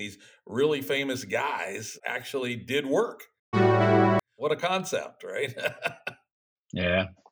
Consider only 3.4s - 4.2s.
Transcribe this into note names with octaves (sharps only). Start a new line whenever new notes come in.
A2 G3 F#4
E4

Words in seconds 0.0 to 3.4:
These really famous guys actually did work.